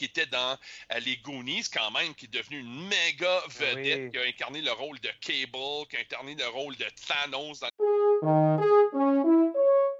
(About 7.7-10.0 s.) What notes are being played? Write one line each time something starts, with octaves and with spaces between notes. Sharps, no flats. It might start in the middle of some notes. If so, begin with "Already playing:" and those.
G#4
D#3
G#4
C#4
E4
C#5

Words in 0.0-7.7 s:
était dans euh, les Goonies quand même, qui est devenu une méga vedette, Oui. qui a incarné le rôle de Cable, qui a incarné le rôle de Thanos dans